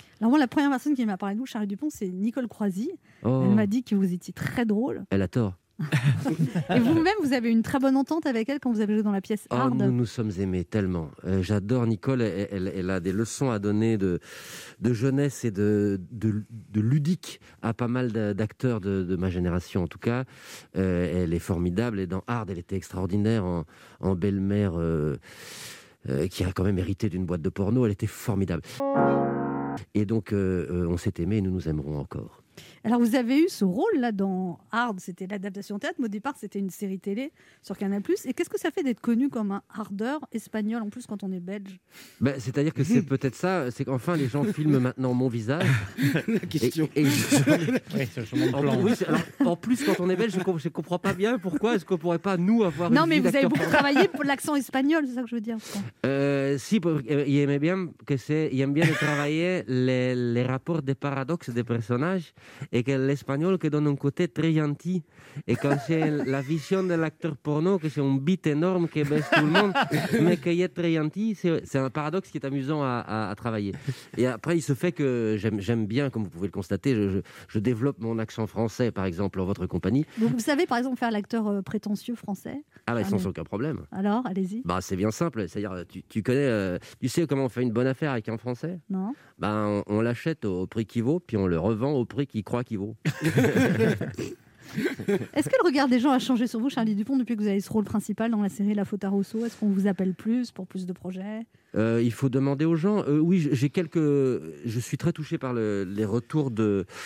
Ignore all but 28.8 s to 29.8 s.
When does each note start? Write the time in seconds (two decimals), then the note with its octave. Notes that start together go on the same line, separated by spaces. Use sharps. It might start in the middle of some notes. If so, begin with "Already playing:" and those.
Already playing: C#4
28.94 C#2 C#3 A#3